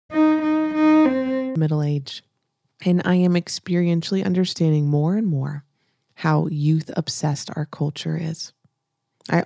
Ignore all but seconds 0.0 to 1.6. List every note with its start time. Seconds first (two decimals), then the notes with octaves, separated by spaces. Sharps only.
0.12 D#4
0.42 D#4
0.74 D#4
1.05 C4